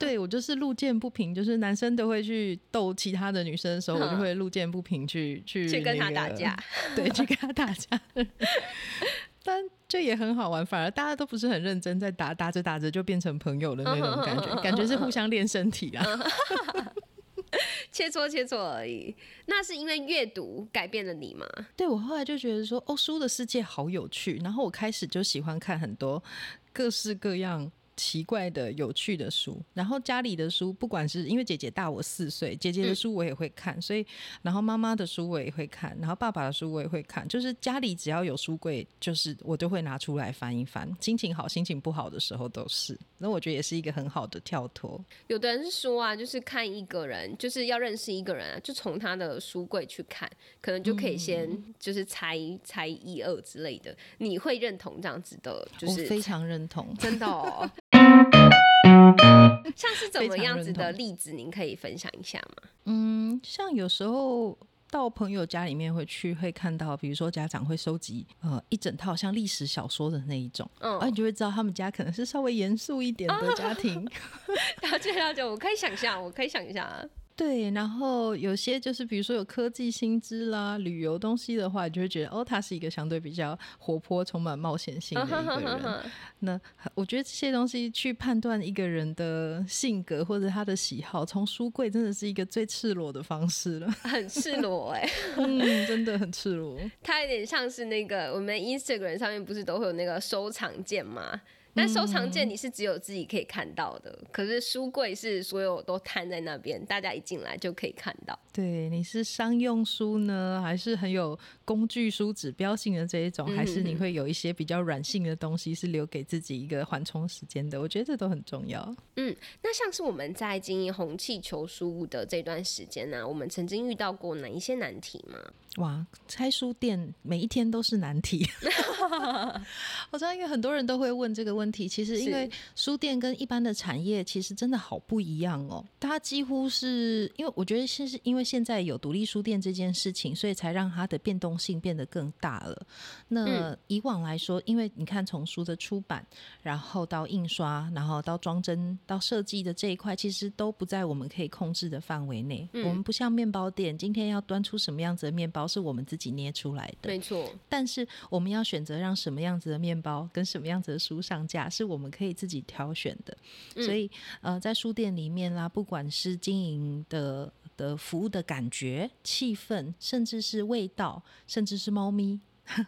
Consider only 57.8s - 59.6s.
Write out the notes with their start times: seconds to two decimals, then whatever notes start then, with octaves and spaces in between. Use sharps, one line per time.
57.94 B3 C4
58.33 D2 D#5
58.52 F#5
58.85 F#3
59.19 A#2 D#5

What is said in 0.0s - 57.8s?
对，我就是路见不平，就是男生都会去逗其他的女生的时候，我就会路见不平去去去跟他打架，对，去跟他打架。但这也很好玩，反而大家都不是很认真，在打打着打着就变成朋友的那种感觉， 感觉是互相练身体啊，切磋切磋而已。那是因为阅读改变了你吗？对我后来就觉得说，哦，书的世界好有趣，然后我开始就喜欢看很多各式各样。奇怪的、有趣的书，然后家里的书，不管是因为姐姐大我四岁，姐姐的书我也会看，所以然后妈妈的书我也会看，然后爸爸的书我也会看，就是家里只要有书柜，就是我都会拿出来翻一翻，心情好、心情不好的时候都是。那我觉得也是一个很好的跳脱。有的人是说啊，就是看一个人，就是要认识一个人啊，就从他的书柜去看，可能就可以先就是猜猜一二之类的。你会认同这样子的？就是非常认同， 真的哦。